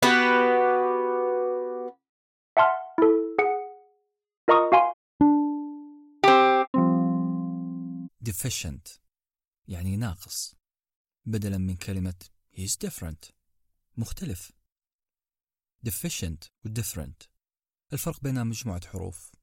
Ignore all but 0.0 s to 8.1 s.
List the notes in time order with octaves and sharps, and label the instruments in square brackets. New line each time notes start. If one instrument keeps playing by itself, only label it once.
[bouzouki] B3 F#4 G4 B4
[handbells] E5 F#5 A5 C6 F6
E4 A4
G#4 F#5 C#7
F4 A#4 D#5 A#5 C#6 D#6
F#4 F5 G#5 C6
[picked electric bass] D4
[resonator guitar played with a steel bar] C4 G4
[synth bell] F3 G3 C4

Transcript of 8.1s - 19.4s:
deficient يعني ناقص بدلا من كلمة he's different مختلف. deficient و different. الفرق بينها مجموعة حروف